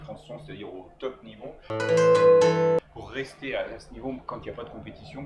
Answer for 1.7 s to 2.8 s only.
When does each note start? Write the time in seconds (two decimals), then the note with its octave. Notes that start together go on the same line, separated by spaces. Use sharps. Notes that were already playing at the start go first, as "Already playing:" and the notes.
Already playing: A2 A4
1.80 B4
1.89 E3
1.97 C5
2.15 G2 B4
2.41 E3 A4